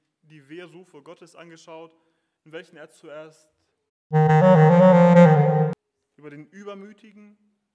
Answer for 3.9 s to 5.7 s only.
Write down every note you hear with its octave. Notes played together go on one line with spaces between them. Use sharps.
D#3
D#3
F#3
D#3
F3
F#3
F3
F3
D#3
D3
D#3